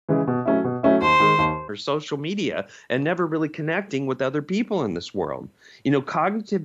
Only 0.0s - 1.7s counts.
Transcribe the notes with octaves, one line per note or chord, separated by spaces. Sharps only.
C#3 E3 G#3
B2
F#3 A3 C#4 E4
B2
F#3 A3 C#4 E4
D#2 C5
D#3 G#3
D#2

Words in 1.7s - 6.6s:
or social media and never really connecting with other people in this world? You know, cognitive